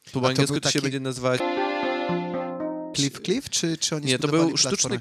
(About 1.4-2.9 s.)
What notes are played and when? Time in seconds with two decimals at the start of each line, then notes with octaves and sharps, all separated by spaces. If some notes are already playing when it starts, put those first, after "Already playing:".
Already playing: C4 D4 F4
1.57 G4
1.83 C4
2.09 F3
2.34 C4
2.60 D#4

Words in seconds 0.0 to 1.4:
Po to angielsku to się będzie nazywać...